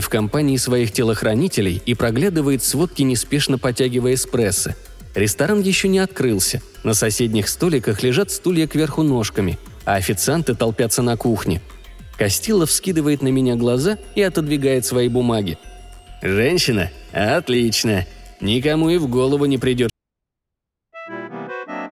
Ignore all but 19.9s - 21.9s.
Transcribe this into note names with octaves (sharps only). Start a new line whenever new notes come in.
E5
A#2 G3 E4
C3 E3 G3 A#3 B3
F#4 B4 C5
F#3 A#3 C4 D4 D#5 E5